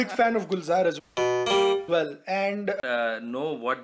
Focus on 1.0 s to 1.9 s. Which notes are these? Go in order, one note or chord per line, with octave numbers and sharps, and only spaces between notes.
B2
G3 A#3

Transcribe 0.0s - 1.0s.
big fan of Gulzar as